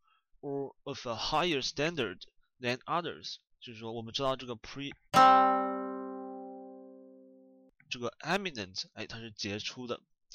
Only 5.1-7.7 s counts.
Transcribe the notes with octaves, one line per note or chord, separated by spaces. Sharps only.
G3 C4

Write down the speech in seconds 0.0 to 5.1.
or of a higher standard than others，就是说我们知道这个 pre。